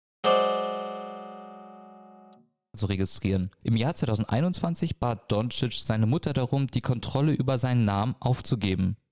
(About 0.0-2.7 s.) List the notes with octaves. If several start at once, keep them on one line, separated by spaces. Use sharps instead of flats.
F#3 G#3 C5 D5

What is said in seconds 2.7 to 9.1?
zu registrieren. Im Jahr 2021 bat Doncic seine Mutter darum, die Kontrolle über seinen Namen aufzugeben.